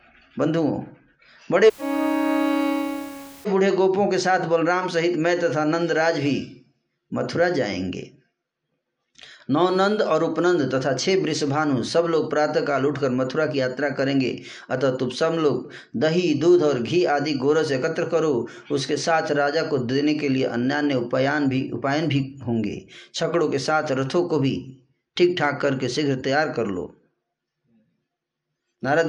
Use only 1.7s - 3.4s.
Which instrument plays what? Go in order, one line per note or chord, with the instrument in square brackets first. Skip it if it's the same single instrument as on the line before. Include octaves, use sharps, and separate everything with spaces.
[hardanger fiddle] C#4 [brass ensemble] D#4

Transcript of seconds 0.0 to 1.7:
बंधुओं, बड़े